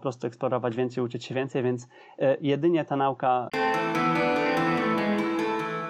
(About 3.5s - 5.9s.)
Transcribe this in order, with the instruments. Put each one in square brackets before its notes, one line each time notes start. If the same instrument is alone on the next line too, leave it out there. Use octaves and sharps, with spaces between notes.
[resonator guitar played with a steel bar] A3 [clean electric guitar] C4
[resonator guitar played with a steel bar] E3
[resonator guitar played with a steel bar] E3 [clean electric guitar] B3
[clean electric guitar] B3 [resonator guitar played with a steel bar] D4
[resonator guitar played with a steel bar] A3
[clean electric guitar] C4
[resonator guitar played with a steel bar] E3
[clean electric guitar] B3
[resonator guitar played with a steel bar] E3 [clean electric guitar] A3
[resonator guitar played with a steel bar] A2 [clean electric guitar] G#3
[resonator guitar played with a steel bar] E4
A3
E3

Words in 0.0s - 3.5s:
prostu eksplorować więcej, uczyć się więcej, więc e, jedynie ta nauka